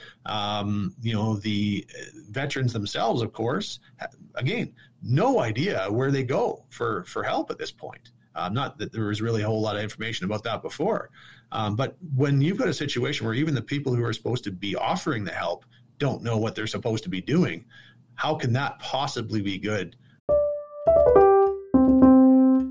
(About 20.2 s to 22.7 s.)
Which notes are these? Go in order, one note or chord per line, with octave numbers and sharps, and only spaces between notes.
D5
E5
D5
B4
G4
C4
C4
C4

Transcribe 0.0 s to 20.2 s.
um, you know, the veterans themselves, of course, again, no idea where they go for, for help at this point. Uh, not that there was really a whole lot of information about that before. Um, but when you've got a situation where even the people who are supposed to be offering the help don't know what they're supposed to be doing, how can that possibly be good